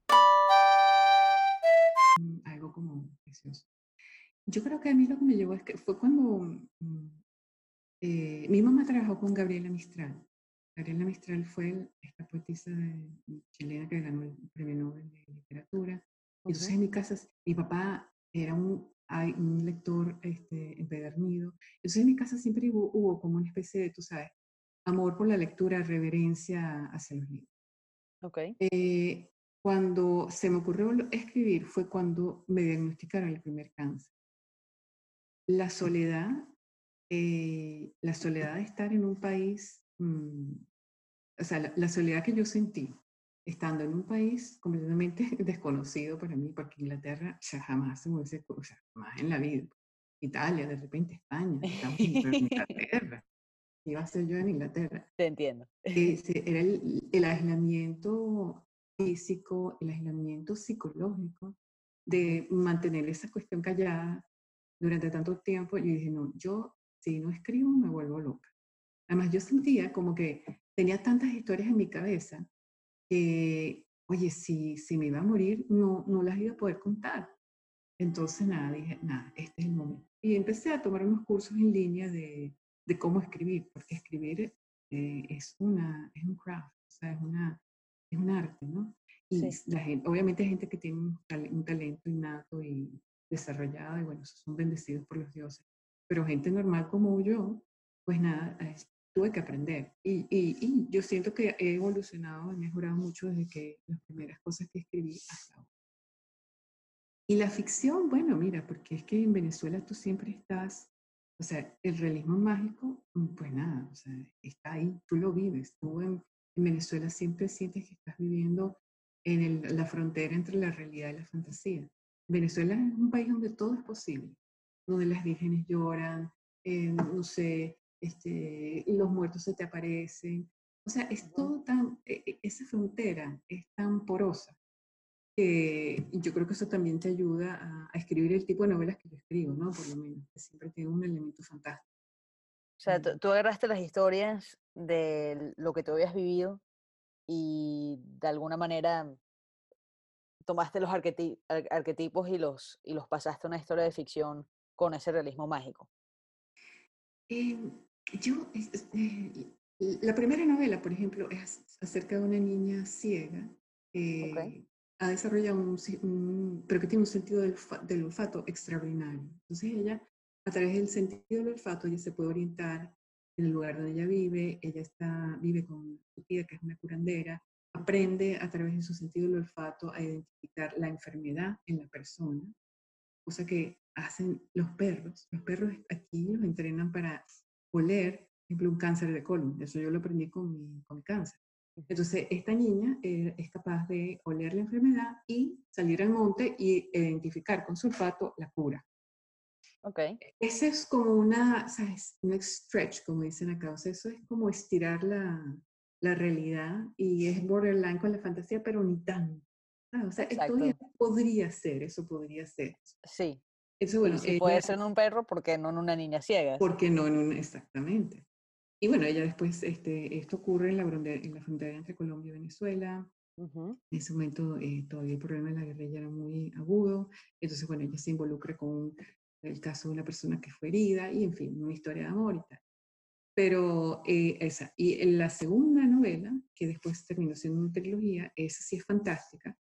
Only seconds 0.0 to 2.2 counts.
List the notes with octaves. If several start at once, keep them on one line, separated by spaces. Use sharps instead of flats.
D5 B5
G5
E5
C6